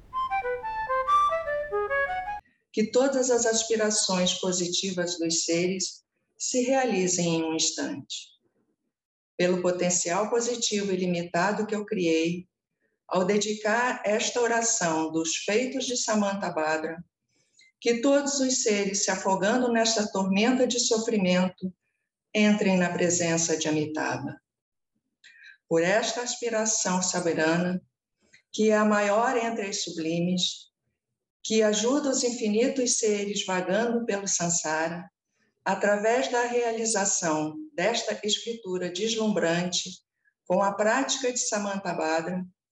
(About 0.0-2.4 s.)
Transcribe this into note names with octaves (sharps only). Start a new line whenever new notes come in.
C6
G5
B4
A5
C5
D6
E5
D5
G#4
C#5
F#5
G#5